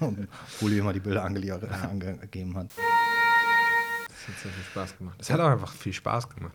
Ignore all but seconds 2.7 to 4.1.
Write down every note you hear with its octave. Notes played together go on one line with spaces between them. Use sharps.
A#4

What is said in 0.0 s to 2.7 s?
Und Puli immer die Bilder angele- angegeben hat.